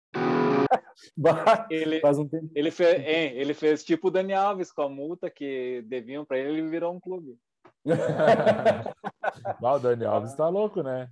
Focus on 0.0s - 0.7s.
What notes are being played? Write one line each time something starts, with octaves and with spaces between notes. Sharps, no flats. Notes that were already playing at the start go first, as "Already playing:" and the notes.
C#3 E3 B3 F#4
B2 G3 C#4 G4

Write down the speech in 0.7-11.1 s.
Ele, Faz um tempo. ele, fez, hein, ele fez tipo o Dani Alves com a multa que deviam pra ele, ele virou um clube. O Dani Alves tá louco, né?